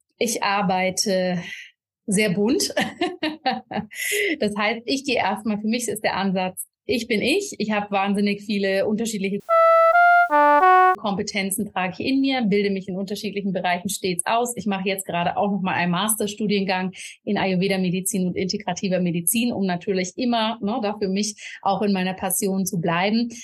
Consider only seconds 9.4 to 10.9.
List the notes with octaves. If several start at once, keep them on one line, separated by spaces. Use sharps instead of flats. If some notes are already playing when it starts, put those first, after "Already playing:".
E5
F5
D4
F#4